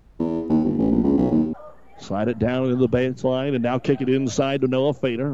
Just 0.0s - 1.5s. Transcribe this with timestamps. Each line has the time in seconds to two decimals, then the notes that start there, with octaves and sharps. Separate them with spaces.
0.19 E2
0.49 D#2
0.64 G1
0.78 A1
0.91 A#1
1.03 C#2
1.18 B1
1.31 D#2